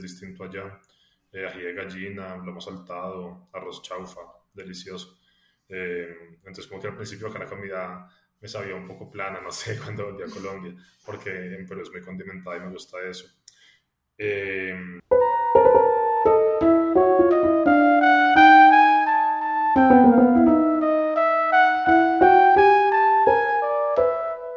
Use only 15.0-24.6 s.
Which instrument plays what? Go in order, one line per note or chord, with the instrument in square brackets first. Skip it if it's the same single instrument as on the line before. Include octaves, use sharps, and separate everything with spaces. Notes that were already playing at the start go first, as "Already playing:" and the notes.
[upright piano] B4
[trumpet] A#5
[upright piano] A#4 [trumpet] A5
[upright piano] B4
A#4
[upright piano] A4 [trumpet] D#5
[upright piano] E4 [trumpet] E5
[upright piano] F#4 [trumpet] C#5
[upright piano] F4
[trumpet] D#5
[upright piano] E4
[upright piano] D4 [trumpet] F5
[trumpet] F#5
[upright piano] D#4 [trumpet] G5
[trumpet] G#5
A5
A5
[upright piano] C4 [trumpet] G5
[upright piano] B3
A#3
[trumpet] F5
[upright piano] B3
E4
[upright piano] D#4 [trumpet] E5
[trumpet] D#5
E5
F#5
[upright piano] E4 [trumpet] F#5
[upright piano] F#4 [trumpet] G5
[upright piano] G4 [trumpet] G#5
[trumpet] A5
[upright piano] A#4 [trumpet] G#5
[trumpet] D5
[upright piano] B4 [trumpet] E5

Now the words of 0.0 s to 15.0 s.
distinto allá, eh, ají de gallina, lomo saltado, arroz chaufa, delicioso. Eh, entonces como que al principio acá la comida me sabía un poco plana, no sé, cuando volví a Colombia, porque en Perú es muy condimentada y me gusta eso. Eh,